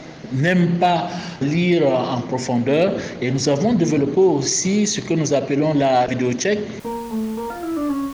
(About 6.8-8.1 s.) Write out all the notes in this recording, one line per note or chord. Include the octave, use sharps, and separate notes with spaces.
A#3
A3
A#3
F4
E4
D4
C#4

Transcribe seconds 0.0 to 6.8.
n'aime pas lire en profondeur. Et nous avons développé aussi ce que nous appelons la vidéo check